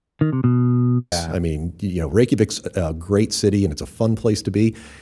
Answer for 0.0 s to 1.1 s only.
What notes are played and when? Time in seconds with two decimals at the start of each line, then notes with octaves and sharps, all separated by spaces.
0.21 D#3
0.33 C3
0.44 B2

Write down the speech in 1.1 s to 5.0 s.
Yeah. I mean, you know, Reykjavik's a great city and it's a fun place to be.